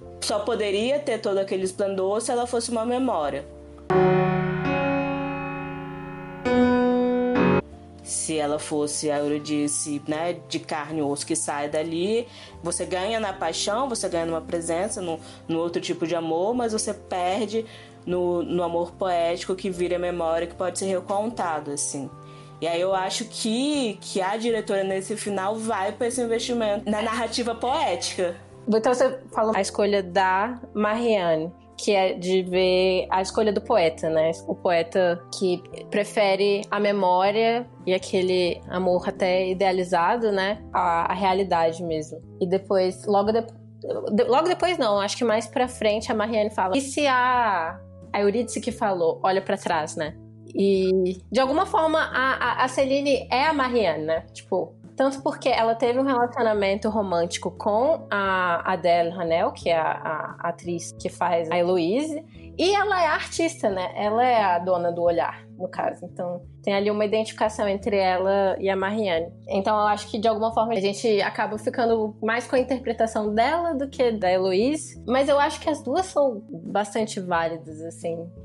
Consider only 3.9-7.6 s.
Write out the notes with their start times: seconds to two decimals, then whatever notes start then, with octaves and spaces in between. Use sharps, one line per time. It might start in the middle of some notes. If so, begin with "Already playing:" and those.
Already playing: D#2 D#3 F#3 F#4
4.65 C#4
6.45 B3
7.35 F#2 C#3 F#3 C#4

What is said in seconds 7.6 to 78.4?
Se ela fosse a Eurídice, né, de carne e osso que sai dali, você ganha na paixão, você ganha numa presença, no, no outro tipo de amor, mas você perde no, no amor poético que vira memória que pode ser recontado, assim. E aí eu acho que, que a diretora nesse final vai para esse investimento na narrativa poética. Então você falou a escolha da Marianne que é de ver a escolha do poeta, né? O poeta que prefere a memória e aquele amor até idealizado, né? A, a realidade mesmo. E depois, logo depois. Logo depois não, acho que mais pra frente a Marianne fala. E se a, a Eurídice que falou, olha para trás, né? E de alguma forma a, a, a Celine é a Marianne, né? Tipo, tanto porque ela teve um relacionamento romântico com a Adele Hanel, que é a, a atriz que faz a Heloise, e ela é artista, né? Ela é a dona do olhar, no caso. Então, tem ali uma identificação entre ela e a Marianne. Então, eu acho que de alguma forma a gente acaba ficando mais com a interpretação dela do que da Heloise. Mas eu acho que as duas são bastante válidas, assim.